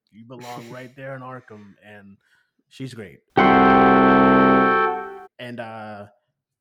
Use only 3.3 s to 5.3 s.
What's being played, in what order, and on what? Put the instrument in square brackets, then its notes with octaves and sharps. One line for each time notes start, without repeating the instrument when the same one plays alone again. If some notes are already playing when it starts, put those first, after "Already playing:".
[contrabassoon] C2 [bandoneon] F#4 A4 G5 [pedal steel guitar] G4 F#5 C6